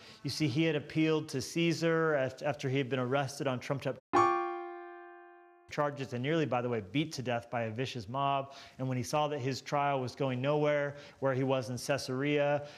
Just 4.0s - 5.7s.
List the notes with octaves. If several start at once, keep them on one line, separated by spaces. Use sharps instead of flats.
F4 G5 C#6 D6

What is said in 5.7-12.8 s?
charges and nearly, by the way, beat to death by a vicious mob. And when he saw that his trial was going nowhere, where he was in Caesarea,